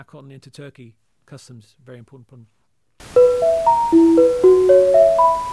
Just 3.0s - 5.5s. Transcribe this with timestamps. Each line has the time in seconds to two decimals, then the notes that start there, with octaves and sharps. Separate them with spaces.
3.16 B4
3.42 E5
3.67 A#5
3.92 E4
4.17 B4
4.44 F#4
4.69 C#5
4.94 E5
5.19 B5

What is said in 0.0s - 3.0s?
cotton into Turkey. Customs very important problem.